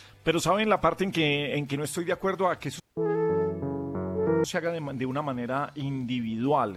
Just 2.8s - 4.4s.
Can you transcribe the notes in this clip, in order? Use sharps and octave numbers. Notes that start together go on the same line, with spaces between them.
E3 A4
G#4
A4
F#2
C#3
F#2
A4
E3 A#4